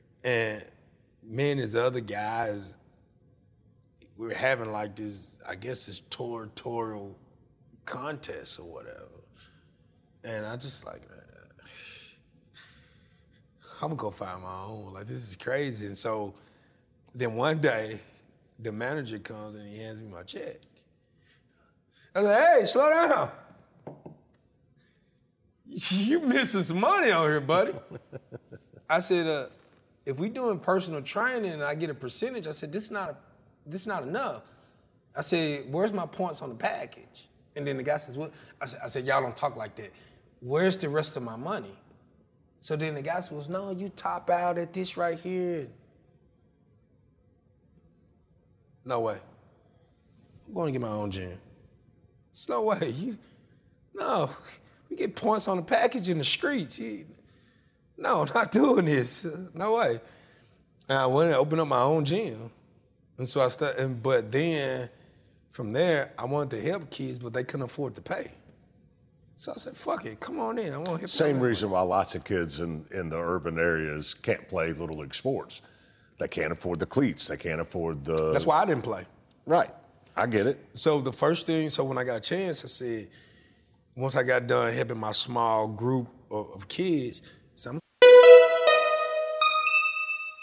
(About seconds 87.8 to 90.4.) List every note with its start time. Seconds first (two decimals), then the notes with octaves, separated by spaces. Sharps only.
88.02 B4
88.23 E5
88.67 D#5
89.41 D#6
89.67 E7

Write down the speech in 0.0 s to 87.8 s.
and me and this other guys, we were having like this, I guess this territorial contest or whatever. And I just like, I'm gonna go find my own. Like this is crazy. And so Then one day, the manager comes and he hands me my check. I said, hey, slow down. You missing some money out here, buddy. I said, uh, if we doing personal training and I get a percentage, I said, this is not a, this is not enough. I said, where's my points on the package? And then the guy says, what? I said, I said, y'all don't talk like that. Where's the rest of my money? So then the guy says, no, you top out at this right here. No way. I'm going to get my own gym. It's no way. You, no, we get points on the package in the streets. You, no, not doing this. No way. And I wanted to open up my own gym. And so I started, but then from there, I wanted to help kids, but they couldn't afford to pay. So I said, fuck it, come on in. I want to help Same reason why lots of kids in, in the urban areas can't play little league sports. They can't afford the cleats. They can't afford the. That's why I didn't play. Right. I get it. So the first thing, so when I got a chance, I said, once I got done helping my small group of, of kids, I said, I'm gonna